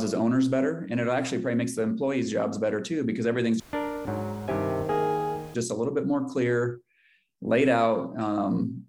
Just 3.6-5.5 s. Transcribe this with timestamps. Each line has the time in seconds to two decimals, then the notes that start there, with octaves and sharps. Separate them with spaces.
3.73 D4 A#4
4.07 G#2 F#3
4.48 G2 C3 D#3 G4 G#5
4.89 A#3 G#4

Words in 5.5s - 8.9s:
just a little bit more clear laid out. Um,